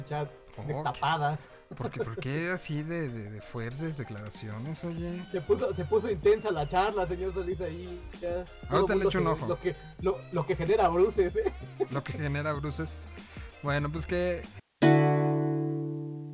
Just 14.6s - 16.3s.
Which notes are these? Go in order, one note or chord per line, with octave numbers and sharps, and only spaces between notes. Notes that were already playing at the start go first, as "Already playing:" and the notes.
D3 E4 F#4 B4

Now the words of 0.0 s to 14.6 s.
chat. Ok. Destapadas. ¿Por qué, por qué así de, de- de fuertes declaraciones, oye? Se puso, se puso intensa la charla, señor Solís, ahí. ya. Ahorita le echo un ojo. Lo que, lo, lo que genera bruces, ¿eh? lo que genera bruces. Bueno, pues que